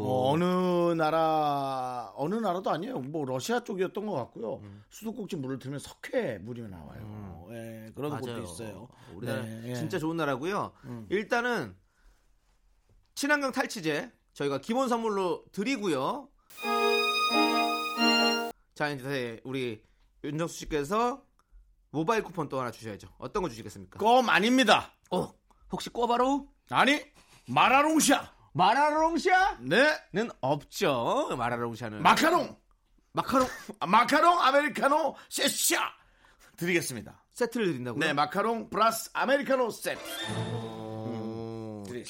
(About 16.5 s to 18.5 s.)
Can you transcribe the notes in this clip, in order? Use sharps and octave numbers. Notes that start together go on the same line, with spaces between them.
A#3 G#4 D#6
A#3 D#4 G#4
A#3 D#4 G#4 F6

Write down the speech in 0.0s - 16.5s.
어, 어느 나라 어느 나라도 아니에요. 뭐 러시아 쪽이었던 것 같고요. 음. 수도꼭지 물을 틀면 석회 물이 나와요. 예, 그런 맞아요. 곳도 있어요. 우리나라 네, 예. 진짜 좋은 나라고요. 일단은 친환경 탈취제 저희가 기본 선물로 드리고요.